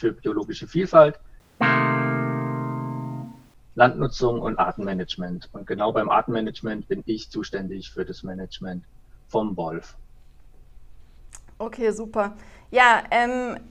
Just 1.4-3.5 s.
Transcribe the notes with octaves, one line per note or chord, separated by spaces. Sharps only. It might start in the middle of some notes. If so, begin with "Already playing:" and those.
C3 D#3 A3 A#3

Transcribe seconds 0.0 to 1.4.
für biologische Vielfalt,